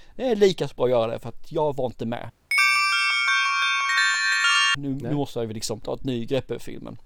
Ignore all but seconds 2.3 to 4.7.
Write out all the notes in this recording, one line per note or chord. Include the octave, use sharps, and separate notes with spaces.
C#7
D6 G6 D7
D6
F6
D6
C#6 G6
C#6
G6
C#6
A#6
G6 A6
C#6
G6 A#6
F6 F7
D6
F6 F7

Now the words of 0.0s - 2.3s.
det är lika så bra att göra det för att jag var inte med.